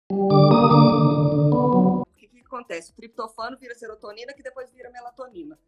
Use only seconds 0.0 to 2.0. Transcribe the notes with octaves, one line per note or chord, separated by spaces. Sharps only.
G3
D3 D6
A#3 D#6
D3 D6
D3
D3
D3
B3
F#3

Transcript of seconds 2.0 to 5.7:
Porque o que, que acontece? O triptofano vira serotonina, que depois vira melatonina.